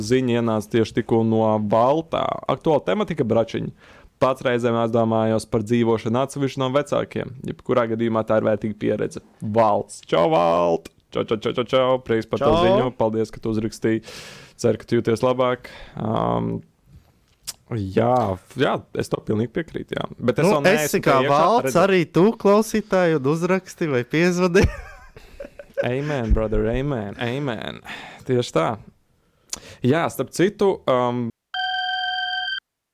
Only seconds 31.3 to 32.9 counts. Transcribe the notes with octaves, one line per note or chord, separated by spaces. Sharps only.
F#5 G6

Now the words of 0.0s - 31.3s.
ziņa ienāca tieši tikko no Baltā. Aktuāla tematika bračiņa. Pats reizēm aizdomājos par dzīvošanu atsevišķi no vecākiem. Jebkurā gadījumā tā ir vērtīga pieredze. Valsts, čau, valsts! Čau, čau, čau, čau, čau. Prieks par to ziņu. Paldies, ka tu uzrakstīji. Ceru, ka tu jūties labāk. Um, Jā, jā, es to pilnīgi piekrītu. Jā. Bet es nu, esi kā valsts, arī tu klausītāji, un uzraksti vai piezvadi. amen, brother, amen, amen. Tieši tā. Jā, starp citu, um,